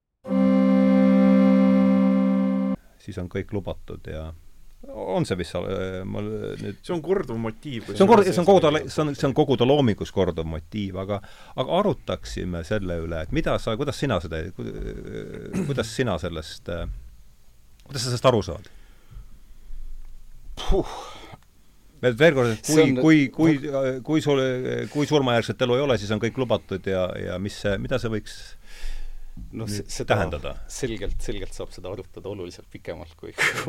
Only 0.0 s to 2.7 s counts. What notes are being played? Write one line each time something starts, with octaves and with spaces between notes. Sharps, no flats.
G3 C4